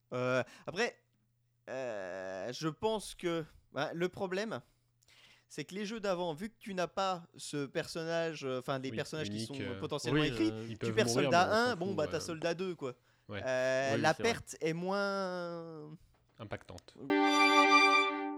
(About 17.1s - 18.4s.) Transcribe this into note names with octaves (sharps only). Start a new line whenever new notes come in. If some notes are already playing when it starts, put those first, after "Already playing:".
Already playing: D4 G4
D6
D6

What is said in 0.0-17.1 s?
Euh, après, euh, je pense que bah, le problème, c'est que les jeux d'avant, vu que tu n'as pas ce personnage, euh, enfin des Oui, personnages qui sont euh, potentiellement Oui, écrits, euh, tu perds mourir, soldat mais on s'en 1, bon bah euh, t'as soldat 2 quoi. Ouais. Euh, Oui, la perte est moins impactante.